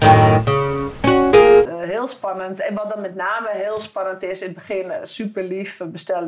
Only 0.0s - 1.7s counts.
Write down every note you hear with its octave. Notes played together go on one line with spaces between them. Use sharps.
F#2 A2 D#3
C#3
C#4 F#4
A#3 F4 G#4